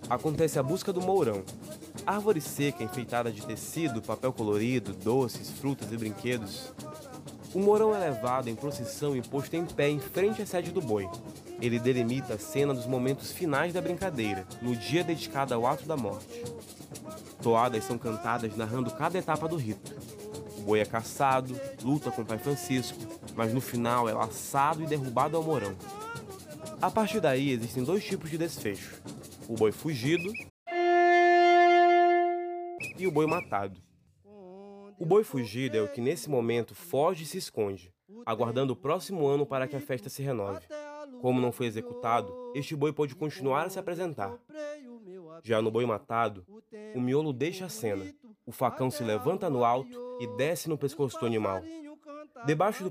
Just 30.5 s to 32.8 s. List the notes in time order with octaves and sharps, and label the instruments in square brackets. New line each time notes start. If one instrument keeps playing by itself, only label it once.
[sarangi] F4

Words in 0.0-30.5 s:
acontece a busca do mourão. Árvore seca enfeitada de tecido, papel colorido, doces, frutas e brinquedos. O mourão é levado em procissão e posto em pé em frente à sede do boi. Ele delimita a cena dos momentos finais da brincadeira, no dia dedicado ao ato da morte. Toadas são cantadas narrando cada etapa do rito. O boi é caçado, luta com o pai Francisco, mas no final é laçado e derrubado ao morão. A partir daí existem dois tipos de desfecho: o boi fugido